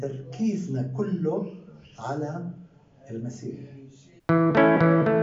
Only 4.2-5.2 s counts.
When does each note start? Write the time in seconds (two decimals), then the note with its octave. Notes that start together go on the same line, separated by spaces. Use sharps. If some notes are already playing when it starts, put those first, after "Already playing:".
4.29 E3
4.55 A3 C#4 E4
4.81 E3
5.06 A3